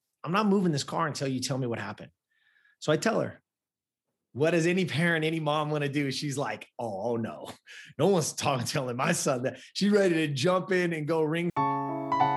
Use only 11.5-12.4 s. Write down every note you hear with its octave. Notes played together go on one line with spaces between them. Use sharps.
C#3 A5 C#6
E4
B5
C#3 F#5 A5